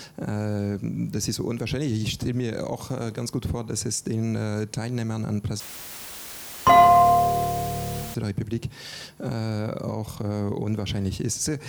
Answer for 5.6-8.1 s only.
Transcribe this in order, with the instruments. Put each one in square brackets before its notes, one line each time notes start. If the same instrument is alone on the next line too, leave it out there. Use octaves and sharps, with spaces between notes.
[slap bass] D1 [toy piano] F5 C6